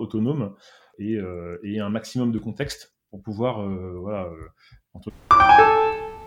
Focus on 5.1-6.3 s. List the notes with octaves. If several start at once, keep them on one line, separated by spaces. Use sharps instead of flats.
D6
G5
G#5
A4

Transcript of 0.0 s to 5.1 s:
autonome et, et un maximum de contexte pour pouvoir, voilà, entre